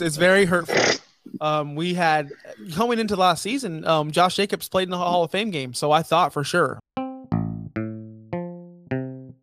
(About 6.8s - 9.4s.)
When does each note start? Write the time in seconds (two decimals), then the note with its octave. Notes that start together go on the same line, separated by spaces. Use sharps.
6.97 C4
7.32 A1
7.76 A2
8.33 F3
8.91 C3